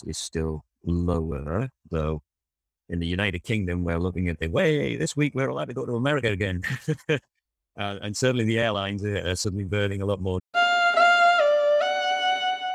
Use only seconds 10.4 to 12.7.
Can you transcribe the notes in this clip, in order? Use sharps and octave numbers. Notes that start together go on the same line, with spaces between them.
F5
F5
D5
F#5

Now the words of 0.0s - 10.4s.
is still lower, though in the United Kingdom, we're looking at the way this week we're allowed to go to America again. uh, and certainly the airlines are suddenly burning a lot more